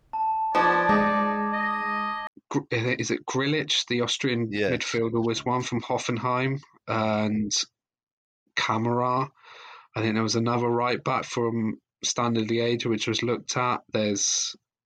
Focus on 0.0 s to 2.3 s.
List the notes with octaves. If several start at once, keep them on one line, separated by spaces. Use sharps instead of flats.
A5
F3 B3 D#4 D5 G#6 E7
G#3 D#4 D6 D#6 A#6
D#5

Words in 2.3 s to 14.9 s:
is it Grillitsch, the Austrian midfielder, was one from Hoffenheim, and Kamara. I think there was another right back from Standard Liège, which was looked at. There's